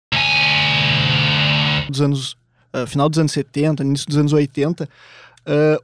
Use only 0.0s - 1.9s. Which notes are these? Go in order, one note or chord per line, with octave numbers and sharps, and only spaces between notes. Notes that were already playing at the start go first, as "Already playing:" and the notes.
D2 G#5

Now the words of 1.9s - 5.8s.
dos anos, ah, final dos anos 70, início dos anos 80, ah,